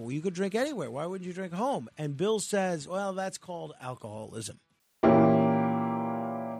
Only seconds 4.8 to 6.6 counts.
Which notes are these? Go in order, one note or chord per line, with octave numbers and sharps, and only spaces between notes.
A#2 E3 A#3 C#4 E4 G4